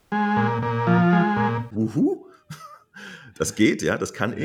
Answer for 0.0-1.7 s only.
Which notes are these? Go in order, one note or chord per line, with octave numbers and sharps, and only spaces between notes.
G#3
A#2
A#2
F3
G#3
A#2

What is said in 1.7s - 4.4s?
Wuhu! Das geht, ja, das kann ich.